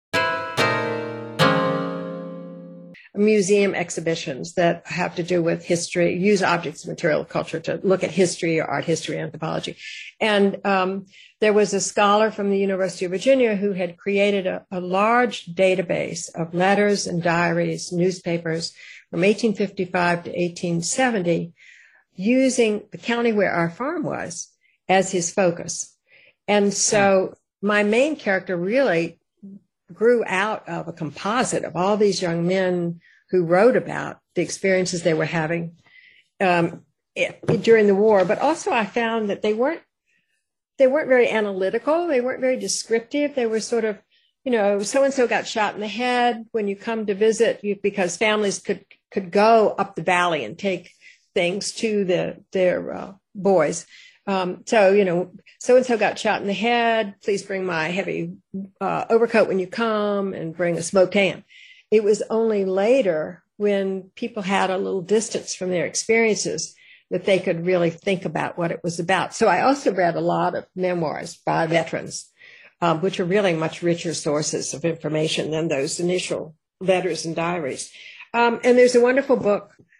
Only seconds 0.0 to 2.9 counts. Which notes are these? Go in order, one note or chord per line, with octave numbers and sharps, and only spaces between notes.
E4 B4 C5
A#2 A3 D#4 A#4 C5
F3 G#3 A#3 C4 C#4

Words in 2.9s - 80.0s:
museum exhibitions that have to do with history, use objects of material culture to look at history or art history, anthropology. And um, there was a scholar from the University of Virginia who had created a, a large database of letters and diaries, newspapers from 1855 to 1870, using the county where our farm was as his focus. And so my main character really grew out of a composite of all these young men who wrote about the experiences they were having um, during the war. But also, I found that they weren't they weren't very analytical. They weren't very descriptive. They were sort of, you know, so and so got shot in the head when you come to visit, you, because families could could go up the valley and take things to the their uh, boys. Um, so, you know, so and so got shot in the head. Please bring my heavy uh, overcoat when you come and bring a smoked ham. It was only later when people had a little distance from their experiences that they could really think about what it was about. So I also read a lot of memoirs by veterans, um, which are really much richer sources of information than those initial letters and diaries. Um, and there's a wonderful book